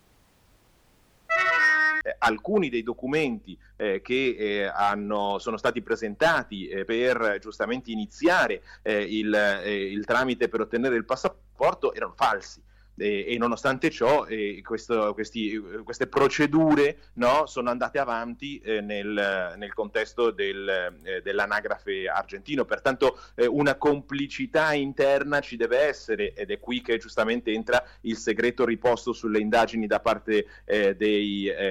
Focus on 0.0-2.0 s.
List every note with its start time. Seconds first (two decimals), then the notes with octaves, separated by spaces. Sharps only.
1.30 E5
1.37 F#4
1.44 E5
1.51 B4
1.58 D#4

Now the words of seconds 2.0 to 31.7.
alcuni dei documenti che hanno, sono stati presentati presentati eh, per giustamente iniziare eh, il, eh, il tramite per ottenere il passaporto erano falsi e, e nonostante ciò questo, questi, queste procedure no, sono andate avanti eh, nel, nel, contesto del, eh, dell'anagrafe argentino, pertanto eh, una complicità interna ci deve essere ed è qui che giustamente entra il segreto riposto sulle indagini da parte dei,